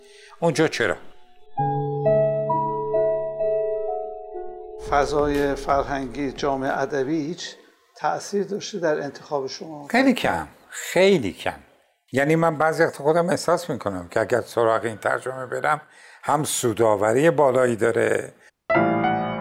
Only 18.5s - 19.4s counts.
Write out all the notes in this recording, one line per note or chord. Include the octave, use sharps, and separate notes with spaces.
E5
A#1 A2 E3 G3 F5
F#5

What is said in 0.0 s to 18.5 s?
اونجا چرا؟ فضای فرهنگی جامعه ادبی هیچ تاثیر داشته در انتخاب شما؟ خیلی کم خیلی کم. یعنی من بعضی وقت خودم احساس می‌کنم که اگر سراغ این ترجمه برم هم سوداوری بالایی داره